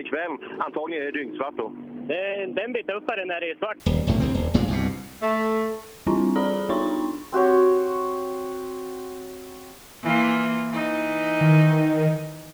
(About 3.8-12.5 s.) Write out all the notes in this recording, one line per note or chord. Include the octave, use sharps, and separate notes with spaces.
D#1
F1 B1 A2 D3
C2 E3 C4
D#1
F#1 A#2 G#3
C2 G2 B2
A3
E3 G3 C4 D4 E4 F4
G#4 A4 D5 A#5 B5 D#6
B3 D4 D#4 C#5 C6 C#6
C4 F#4 G4 C#5
E3 A#3 F4
E3 D#4
D#3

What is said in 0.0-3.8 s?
ikväll. Antagligen är det dygnsvart då. Det, den blir tuffare när det är svart